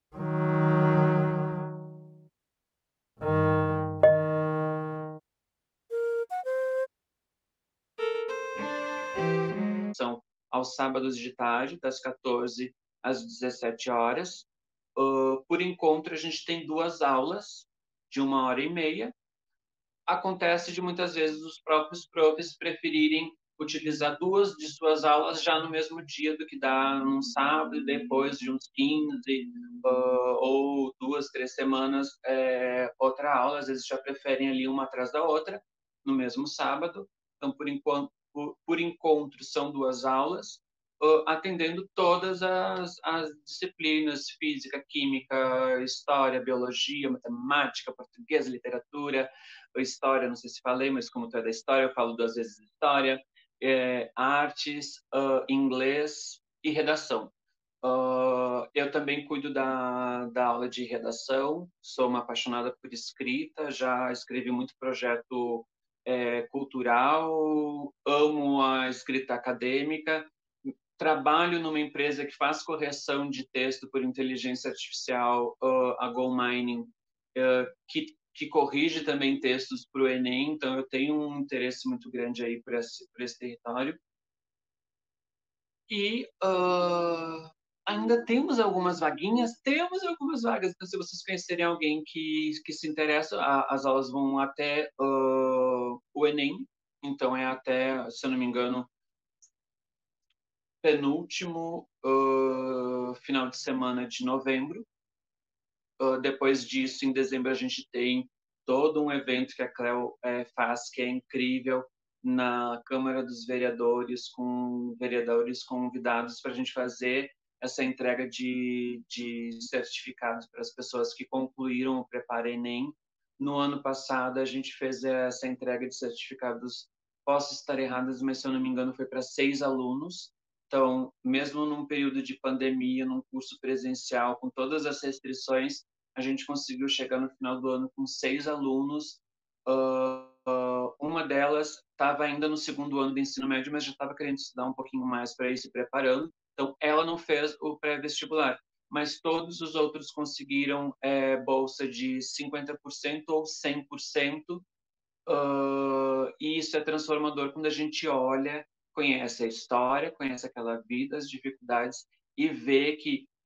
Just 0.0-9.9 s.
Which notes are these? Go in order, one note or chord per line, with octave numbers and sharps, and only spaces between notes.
D#3 F#3
G2 D#3
D#3 D#5
A#4
F#5
C5
A4 A#4
C5
D4
E3 G4
F#3 G#3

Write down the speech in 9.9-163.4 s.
são aos sábados de tarde, das 14 às 17 horas. Uh, por encontro, a gente tem duas aulas de uma hora e meia. Acontece de muitas vezes os próprios profs preferirem utilizar duas de suas aulas já no mesmo dia do que dá num sábado, depois de uns 15 uh, ou duas, três semanas, é, outra aula, às vezes já preferem ali uma atrás da outra, no mesmo sábado. Então, por enquanto, por, por encontro, são duas aulas, uh, atendendo todas as, as disciplinas, física, química, história, biologia, matemática, português, literatura, história, não sei se falei, mas como tu é da história, eu falo duas vezes história, é, artes, uh, inglês e redação. Uh, eu também cuido da, da aula de redação, sou uma apaixonada por escrita, já escrevi muito projeto é, cultural, amo a escrita acadêmica, trabalho numa empresa que faz correção de texto por inteligência artificial, uh, a Go Mining, uh, que que corrige também textos para o Enem, então eu tenho um interesse muito grande aí por esse, esse território. E uh, ainda temos algumas vaguinhas, temos algumas vagas, então se vocês conhecerem alguém que, que se interessa, a, as aulas vão até uh, o Enem, então é até, se eu não me engano, penúltimo uh, final de semana de novembro, Uh, depois disso, em dezembro, a gente tem todo um evento que a Cleo é, faz, que é incrível, na Câmara dos Vereadores, com vereadores convidados para a gente fazer essa entrega de, de certificados para as pessoas que concluíram o Prepara Enem. No ano passado, a gente fez essa entrega de certificados, posso estar erradas, mas se eu não me engano, foi para seis alunos. Então, mesmo num período de pandemia, num curso presencial, com todas as restrições, a gente conseguiu chegar no final do ano com seis alunos. Uh, uh, uma delas estava ainda no segundo ano do ensino médio, mas já estava querendo estudar um pouquinho mais para ir se preparando. Então, ela não fez o pré-vestibular, mas todos os outros conseguiram é, bolsa de 50% ou 100%. Uh, e isso é transformador quando a gente olha, conhece a história, conhece aquela vida, as dificuldades e vê que